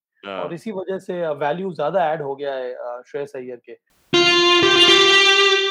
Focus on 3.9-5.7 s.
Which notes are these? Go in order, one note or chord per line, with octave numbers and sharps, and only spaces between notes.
F4
G4
F4
G4